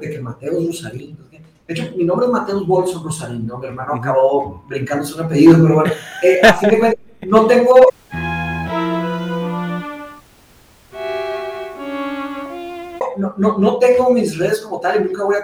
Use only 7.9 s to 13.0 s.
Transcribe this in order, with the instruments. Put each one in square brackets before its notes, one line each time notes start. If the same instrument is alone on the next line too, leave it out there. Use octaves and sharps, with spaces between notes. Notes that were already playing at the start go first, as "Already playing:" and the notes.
[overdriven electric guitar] E2 [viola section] F4 G#5
[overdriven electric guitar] F3 [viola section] E4 A#4 E5
[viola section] B4
D4
[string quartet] F#4 G4 E5 G#5
C#4 D4 C#5
F4